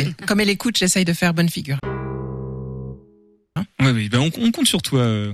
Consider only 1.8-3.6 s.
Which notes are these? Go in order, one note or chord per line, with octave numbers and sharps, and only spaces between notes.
C2 G#3 E4 G4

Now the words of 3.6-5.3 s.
Hein. Ouais, oui, ben on, on, compte sur toi.